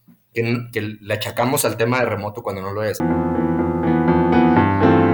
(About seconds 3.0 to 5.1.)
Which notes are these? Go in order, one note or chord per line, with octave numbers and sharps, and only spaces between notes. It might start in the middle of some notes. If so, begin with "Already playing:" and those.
Already playing: F2 E3 B3
F2
E3 B3
F2
E3 B3
F2
E3 B3
G2
E3 A3 C4 F4